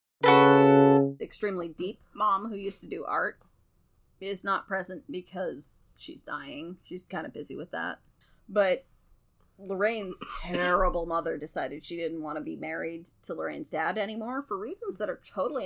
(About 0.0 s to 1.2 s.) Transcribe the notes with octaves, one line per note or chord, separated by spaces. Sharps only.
C#3 F#4 A4 B4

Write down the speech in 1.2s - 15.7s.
extremely deep mom, who used to do art, is not present because she's dying. She's kind of busy with that. But Lorraine's terrible mother decided she didn't want to be married to Lorraine's dad anymore for reasons that are totally